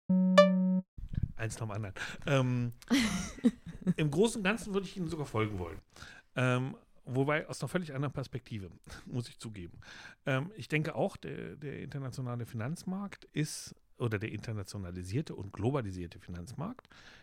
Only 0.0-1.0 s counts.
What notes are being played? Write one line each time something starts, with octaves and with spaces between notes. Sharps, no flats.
F#3
D5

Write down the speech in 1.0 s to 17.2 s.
Eins nach dem anderen. Ähm, Im Großen und Ganzen würde ich Ihnen sogar folgen wollen. Ähm, wobei aus einer völlig anderen Perspektive, muss ich zugeben. Ähm, ich denke auch, der, der internationale Finanzmarkt ist oder der internationalisierte und globalisierte Finanzmarkt